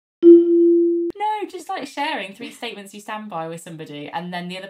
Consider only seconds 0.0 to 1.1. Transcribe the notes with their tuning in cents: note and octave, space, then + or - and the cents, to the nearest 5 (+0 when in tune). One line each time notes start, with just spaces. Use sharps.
F4 -40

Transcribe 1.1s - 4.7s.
No, just like sharing three statements you stand by with somebody, and then the other